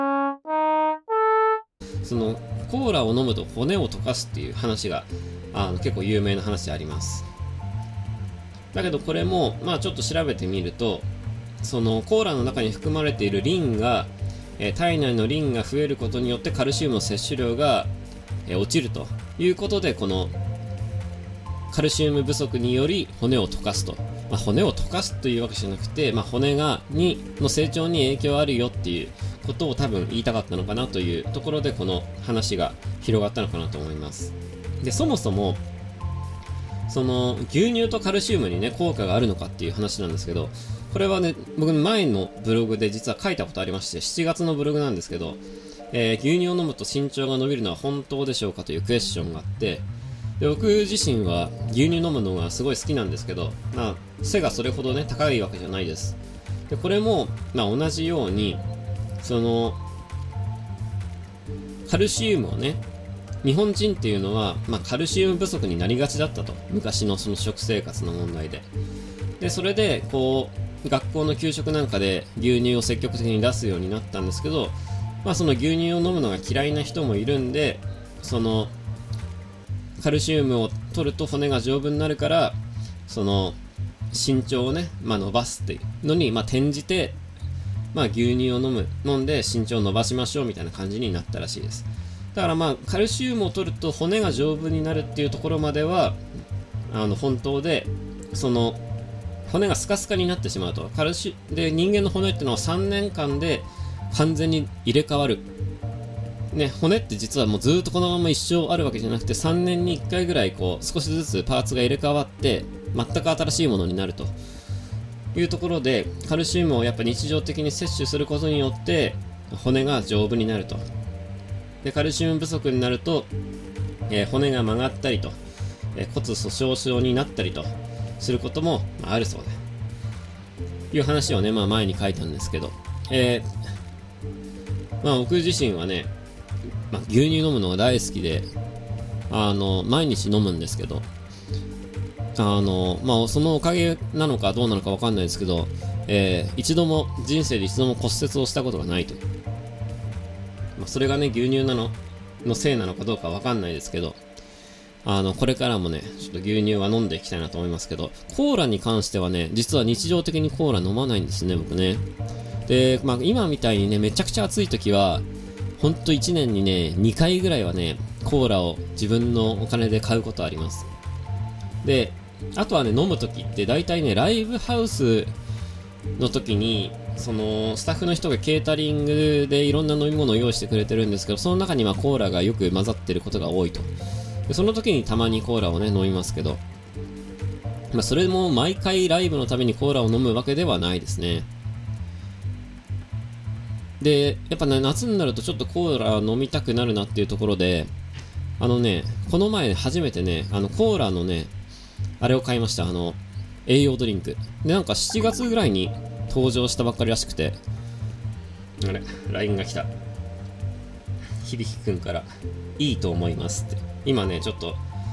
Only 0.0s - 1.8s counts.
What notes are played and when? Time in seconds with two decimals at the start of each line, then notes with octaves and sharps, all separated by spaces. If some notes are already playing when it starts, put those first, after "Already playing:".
Already playing: C#4
0.48 D#4
1.10 A4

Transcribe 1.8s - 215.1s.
そのコーラを飲むと骨を溶かすっていう話があの結構有名な話であります。だけどこれもまあちょっと調べてみるとそのコーラの中に含まれているリンが、えー、体内のリンが増えることによってカルシウムの摂取量が、えー、落ちるということでこのカルシウム不足により骨を溶かすと、まあ、骨を溶かすというわけじゃなくて、まあ、骨がにの成長に影響あるよっていうことを多分言いたかったのかなというところでこの話が広がったのかなと思います。でそもそもその牛乳とカルシウムにね効果があるのかっていう話なんですけど これはね僕前のブログで実は書いたことありまして7月のブログなんですけど、えー、牛乳を飲むと身長が伸びるのは本当でしょうかというクエスチョンがあってで僕自身は牛乳飲むのがすごい好きなんですけど、まあ、背がそれほどね高いわけじゃないです。でこれも、まあ、同じようにそのカルシウムをね日本人っていうのは、まあ、カルシウム不足になりがちだったと。昔のその食生活の問題で。でそれでこう学校の給食なんかで牛乳を積極的に出すようになったんですけど、まあ、その牛乳を飲むのが嫌いな人もいるんでそのカルシウムを取ると骨が丈夫になるからその身長をね、まあ、伸ばすっていうのに、まあ、転じて、まあ、牛乳を飲む。飲んで身長を伸ばしましょうみたいな感じになったらしいです。だからまあカルシウムを取ると骨が丈夫になるっていうところまではあの本当でその骨がスカスカになってしまうと。カルシで人間の骨っていうのは3年間で 完全に入れ替わる。ね、骨って実はもうずっとこのまま一生あるわけじゃなくて3年に1回ぐらいこう少しずつパーツが入れ替わって 全く新しいものになると。いうところでカルシウムをやっぱ日常的に摂取することによって骨が丈夫になると。でカルシウム不足になると、えー、骨が曲がったりと、えー、骨粗鬆症になったりとすることも、まあ、あるそうでいう話をね、まあ、前に書いたんですけど、えー、まあ、僕自身はね、まあ、牛乳飲むのが大好きであの毎日飲むんですけどあの、まあ、そのおかげなのかどうなのかわかんないですけど、えー、一度も人生で一度も骨折をしたことがないとまあ、それがね、牛乳なの、のせいなのかどうかわかんないですけど、あの、これからもね、ちょっと牛乳は飲んでいきたいなと思いますけど、コーラに関してはね、実は日常的にコーラ飲まないんですね、僕ね。で、まあ、今みたいにね、めちゃくちゃ暑い時は、ほんと1年にね、2回ぐらいはね、コーラを自分のお金で買うことあります。で、あとはね、飲む時って大体ね、ライブハウスの時に、そのスタッフの人がケータリングでいろんな飲み物を用意してくれてるんですけどその中にはコーラがよく混ざってることが多いと。でその時にたまにコーラをね飲みますけど、まあ、それも毎回ライブのためにコーラを飲むわけではないですね。でやっぱね夏になるとちょっとコーラ飲みたくなるなっていうところであのねこの前初めてねあのコーラのねあれを買いましたあの 栄養ドリンクでなんか7月ぐらいに 登場したばっかりらしくて、あれ、LINE が来た。響くんから、いいと思いますって。今ね、ちょっと、